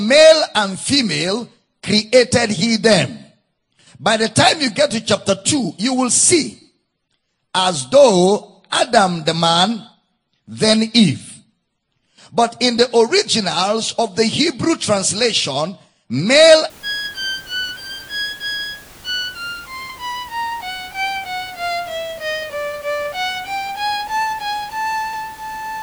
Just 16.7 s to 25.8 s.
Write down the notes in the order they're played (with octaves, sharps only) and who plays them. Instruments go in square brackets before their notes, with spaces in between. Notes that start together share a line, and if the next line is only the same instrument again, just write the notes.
[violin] G#6
G6
F#6
G6
G#6
G#6
F#6
F6
C6
B5
A#5
F#5
G5
F#5
F5
E5
D#5
D5
D5
F#5
G5
G#5
A5
G#5
A5
A5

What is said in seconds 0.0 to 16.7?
male and female created he them. By the time you get to chapter 2, you will see as though Adam the man, then Eve. But in the originals of the Hebrew translation, male